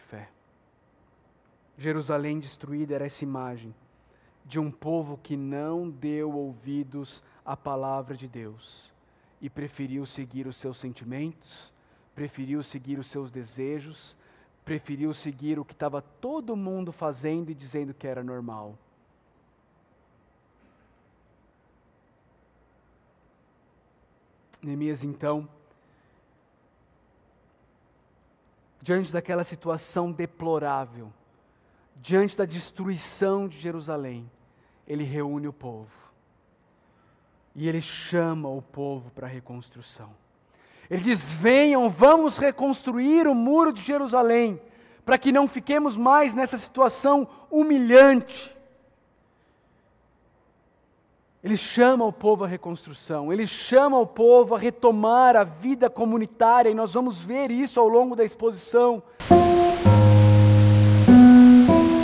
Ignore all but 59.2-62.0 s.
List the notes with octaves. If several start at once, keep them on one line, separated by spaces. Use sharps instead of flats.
F4
G#2
B3
E4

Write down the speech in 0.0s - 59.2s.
fé. Jerusalém destruída era essa imagem de um povo que não deu ouvidos à palavra de Deus e preferiu seguir os seus sentimentos, preferiu seguir os seus desejos, preferiu seguir o que estava todo mundo fazendo e dizendo que era normal. Neemias, então, diante daquela situação deplorável, diante da destruição de Jerusalém, ele reúne o povo. E ele chama o povo para a reconstrução. Ele diz: venham, vamos reconstruir o muro de Jerusalém, para que não fiquemos mais nessa situação humilhante. Ele chama o povo à reconstrução, ele chama o povo a retomar a vida comunitária, e nós vamos ver isso ao longo da exposição